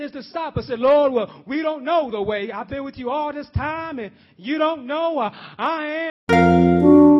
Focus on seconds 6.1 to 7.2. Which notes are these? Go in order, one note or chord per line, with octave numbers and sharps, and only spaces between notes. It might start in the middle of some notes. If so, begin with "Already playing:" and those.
F2 A#4 F5
D4 F#4